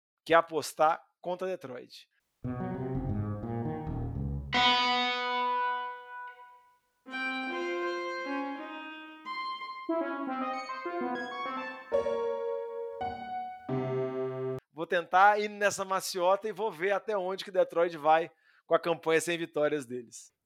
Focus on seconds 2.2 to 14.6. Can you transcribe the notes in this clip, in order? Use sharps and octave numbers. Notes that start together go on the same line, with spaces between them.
B2
F#3
C3
F#1
G#2
A#2
D#3
D#1
C#2
B4 F#5
C4 G5
F4 C5
C5
C#4
D#4
C6
E4
C#4
C4
D#5
C#7
C5
F4
B3
G#6
C#6
C4
A5
A#4 C#5
F#5
C3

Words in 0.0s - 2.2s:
que é apostar contra Detroit.